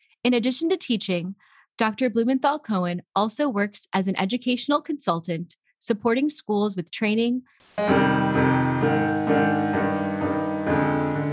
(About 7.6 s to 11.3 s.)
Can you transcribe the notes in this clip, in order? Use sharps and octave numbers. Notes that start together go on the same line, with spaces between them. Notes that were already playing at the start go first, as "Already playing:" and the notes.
G#3
F2 C3 D#3 G3
F2 C3 D#3
G#2 D#3
G#2 D#3 D4
G2 D#3
G2 D#3 D#4
F2 D3 G#3
D3